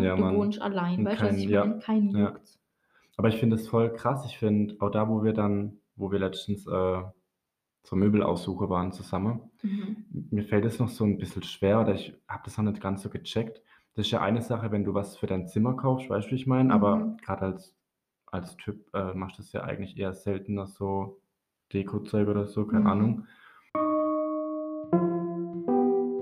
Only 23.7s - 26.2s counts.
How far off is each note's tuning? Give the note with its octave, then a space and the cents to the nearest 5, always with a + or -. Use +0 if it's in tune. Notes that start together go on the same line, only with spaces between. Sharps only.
D#4 -15 D#5 -10 C#6 +0
F3 +0 F4 -40
B3 +0 G4 +0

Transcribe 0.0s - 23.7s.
Ja, du Mann. wohnst allein, Und weißt du, ich ja, meine? Kein ja. juckt. Aber ich finde es voll krass. Ich finde, auch da, wo wir dann, wo wir letztens äh, zur Möbelaussuche waren zusammen, Mhm. mir fällt es noch so ein bisschen schwer oder ich habe das noch nicht ganz so gecheckt. Das ist ja eine Sache, wenn du was für dein Zimmer kaufst, weißt du, wie ich meine? Aber Mhm. gerade als, als Typ äh, machst du das ja eigentlich eher seltener so Deko-Zeug oder so, keine Mhm. Ahnung.